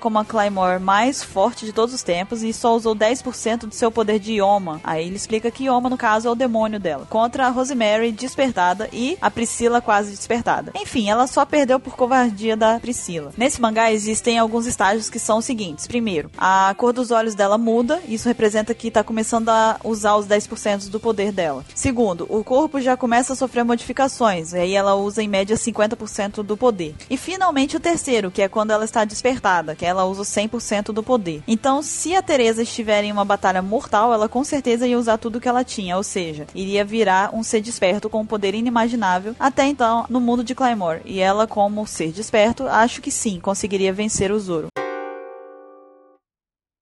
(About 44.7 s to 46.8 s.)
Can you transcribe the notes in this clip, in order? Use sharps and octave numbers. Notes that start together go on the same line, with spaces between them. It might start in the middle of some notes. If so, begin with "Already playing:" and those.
D4 F#4 G4 A#4 C5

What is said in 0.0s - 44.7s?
como a Claymore mais forte de todos os tempos e só usou 10% do seu poder de Yoma. Aí ele explica que Yoma, no caso, é o demônio dela. Contra a Rosemary despertada e a Priscila quase despertada. Enfim, ela só perdeu por covardia da Priscila. Nesse mangá existem alguns estágios que são os seguintes. Primeiro, a cor dos olhos dela muda, isso representa que tá começando a usar os 10% do poder dela. Segundo, o corpo já começa a sofrer modificações, e aí ela usa em média 50% do poder. E finalmente o terceiro, que é quando ela está despertada, que ela usa 100% do poder. Então, se a Teresa estiver em uma batalha mortal, ela com certeza ia usar tudo que ela tinha, ou seja, iria virar um ser desperto com um poder inimaginável até então no mundo de Claymore. E ela, como ser desperto, acho que sim, conseguiria vencer o Zoro.